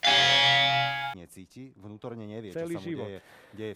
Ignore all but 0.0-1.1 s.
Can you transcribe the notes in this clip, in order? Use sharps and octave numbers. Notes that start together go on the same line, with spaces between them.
F5 G#5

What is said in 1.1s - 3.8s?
necíti, vnútorne nevie, Celý čo sa mu život. Deje, deje